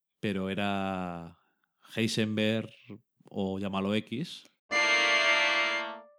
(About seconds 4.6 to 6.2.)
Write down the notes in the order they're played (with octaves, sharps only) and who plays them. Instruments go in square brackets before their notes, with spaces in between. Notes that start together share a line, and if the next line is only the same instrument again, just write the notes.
[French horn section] A3 A#3 E4 [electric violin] D5 C7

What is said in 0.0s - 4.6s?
pero era Heisenberg o llámalo X.